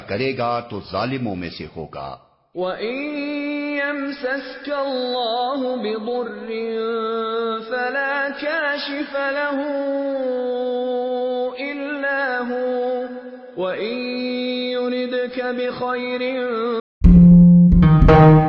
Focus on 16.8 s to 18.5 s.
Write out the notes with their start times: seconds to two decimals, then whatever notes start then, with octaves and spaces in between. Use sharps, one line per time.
17.04 F3
17.72 F3
17.82 D#3
18.01 C#3
18.08 D#3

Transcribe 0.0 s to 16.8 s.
کرے گا تو ظالموں میں سے ہوگا۔ وَإِن يَمْسَسْكَ اللَّهُ بِضُرٍّ فَلَا كَاشِفَ لَهُ إِلَّا هُوَ وَإِن يُرِدْكَ بِخَيْرٍ